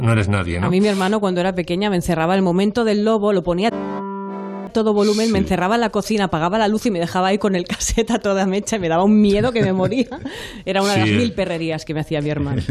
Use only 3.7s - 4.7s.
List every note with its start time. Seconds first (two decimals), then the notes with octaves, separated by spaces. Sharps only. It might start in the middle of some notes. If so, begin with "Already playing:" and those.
Already playing: D2 D3 G3 A3
4.25 F3 B3 E4 A4